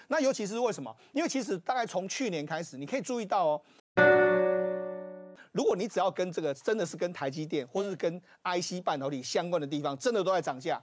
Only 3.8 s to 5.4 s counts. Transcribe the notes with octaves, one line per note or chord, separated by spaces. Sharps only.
F#3 D4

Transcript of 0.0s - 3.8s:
那尤其是为什么？因为其实大概从去年开始，你可以注意到哦。